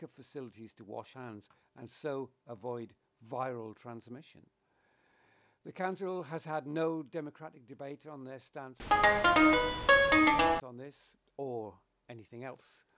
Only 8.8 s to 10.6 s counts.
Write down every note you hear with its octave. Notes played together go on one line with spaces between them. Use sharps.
G#4
G#3
F4
D#4
B4
C#5
D#4
D4
E3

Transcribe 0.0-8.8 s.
of facilities to wash hands and so avoid viral transmission. The Council has had no democratic debate on their stance